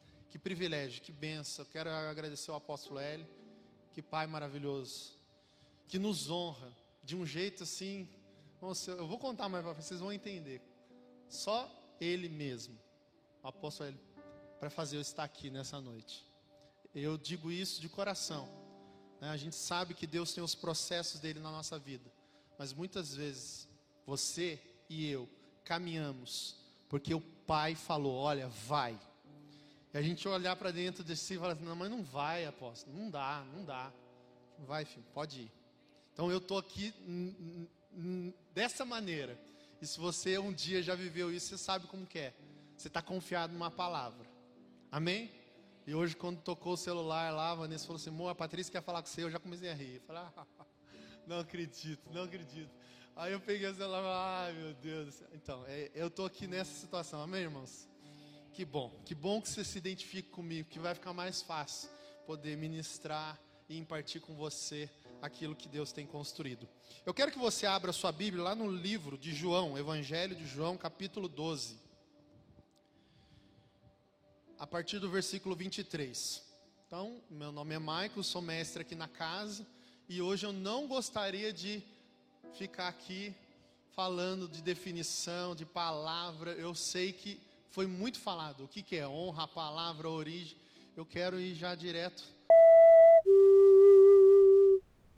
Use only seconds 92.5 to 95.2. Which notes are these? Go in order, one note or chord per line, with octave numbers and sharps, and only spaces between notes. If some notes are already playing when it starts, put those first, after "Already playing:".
Already playing: E5
G4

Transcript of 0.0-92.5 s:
Que privilégio, que benção. Quero agradecer ao apóstolo Hélio, que pai maravilhoso, que nos honra de um jeito assim. Nossa, eu vou contar mais para vocês vão entender. Só ele mesmo, o apóstolo Hélio para fazer eu estar aqui nessa noite. Eu digo isso de coração. Né? A gente sabe que Deus tem os processos dele na nossa vida, mas muitas vezes você e eu caminhamos porque o Pai falou: Olha, vai. E a gente olhar para dentro de si e falar assim: Não, mas não vai, apóstolo, não dá, não dá. Vai, filho, pode ir. Então eu estou aqui dessa maneira. E se você um dia já viveu isso, você sabe como que é. Você está confiado numa palavra. Amém? E hoje, quando tocou o celular lá, a Vanessa falou assim: Amor, a Patrícia quer falar com você. Eu já comecei a rir. Eu falei: ah, Não acredito, não acredito. Aí eu peguei o celular, ai meu Deus. Então, é, eu estou aqui nessa situação, amém, irmãos? Que bom, que bom que você se identifique comigo, que vai ficar mais fácil poder ministrar e impartir com você aquilo que Deus tem construído. Eu quero que você abra sua Bíblia lá no livro de João, Evangelho de João, capítulo 12 a partir do versículo 23. Então, meu nome é Michael, sou mestre aqui na casa e hoje eu não gostaria de ficar aqui falando de definição, de palavra. Eu sei que foi muito falado. O que, que é honra, a palavra, a origem. Eu quero ir já direto